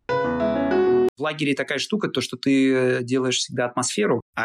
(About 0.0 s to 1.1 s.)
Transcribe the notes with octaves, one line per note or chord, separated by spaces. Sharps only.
C#3 B4
E2
G#3 E4
C#4
G#3 F#4
B2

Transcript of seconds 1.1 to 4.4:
в лагере такая штука, то, что ты делаешь всегда атмосферу, а